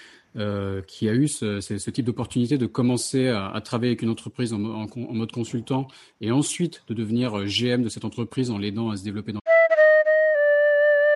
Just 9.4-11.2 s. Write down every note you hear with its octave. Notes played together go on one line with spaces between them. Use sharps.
E5
E5
D#5
D#5
D5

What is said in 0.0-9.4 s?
euh, qui a eu ce, type d'opportunité de commencer à, travailler avec une entreprise en, en, mode consultant et ensuite de devenir euh, GM de cette entreprise en l'aidant à se développer dans